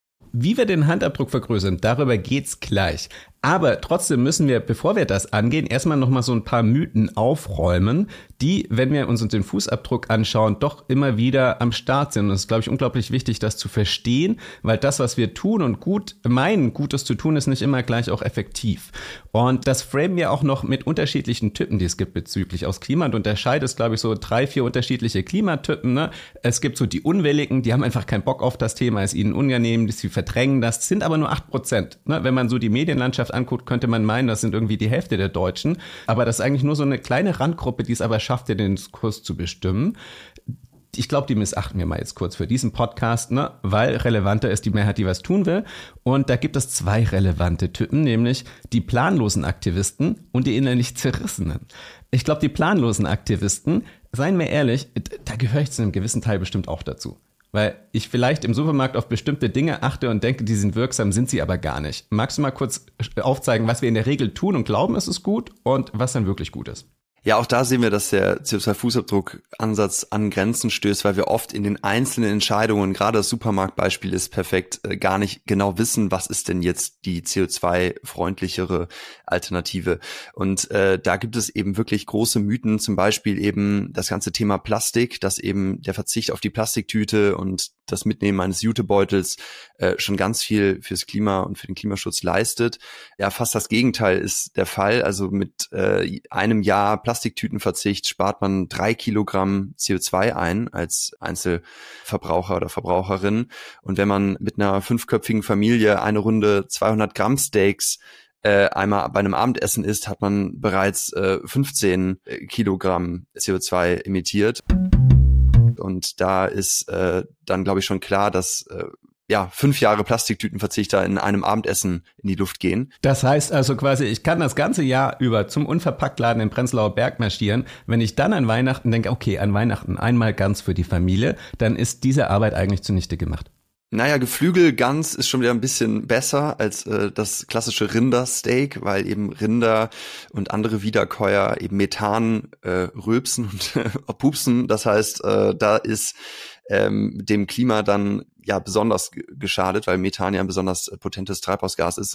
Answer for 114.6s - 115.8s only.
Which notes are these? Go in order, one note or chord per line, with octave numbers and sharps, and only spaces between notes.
F#3
C3
C2
A#2